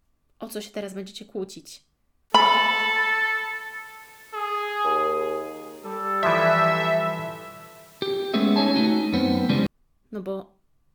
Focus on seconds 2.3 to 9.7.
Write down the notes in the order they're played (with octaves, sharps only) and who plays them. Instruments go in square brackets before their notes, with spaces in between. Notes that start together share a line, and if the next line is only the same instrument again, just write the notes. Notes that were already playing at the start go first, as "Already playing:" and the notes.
[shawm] A4 [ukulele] B5
[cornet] G#4
[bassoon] D#2
[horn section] G3 A4
[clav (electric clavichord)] E3 F3 [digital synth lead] E5
[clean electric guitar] G4
G#3 A3 B3 C#4 G#4 E5
C#4 D#4 C#5 G#5 A5
A3 A#3 D#4 F#4
F#2 B3 C4
C#3 E3 G3 G#3 C4 D4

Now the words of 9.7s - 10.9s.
No bo